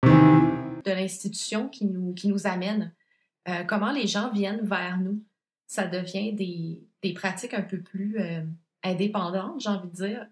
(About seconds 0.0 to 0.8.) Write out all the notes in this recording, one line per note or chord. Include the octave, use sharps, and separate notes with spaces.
C3 D#3 E3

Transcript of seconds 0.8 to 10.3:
de l'institution qui nous, qui nous amène? Euh, comment les gens viennent vers nous? Ça devient des, des pratiques un peu plus euh, indépendantes, j'ai envie de dire,